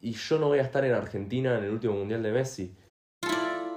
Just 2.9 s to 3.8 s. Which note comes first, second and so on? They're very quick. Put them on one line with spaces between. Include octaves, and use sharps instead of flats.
F4 A4 E4 D5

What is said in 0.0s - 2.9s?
y yo no voy a estar en Argentina en el último mundial de Messi.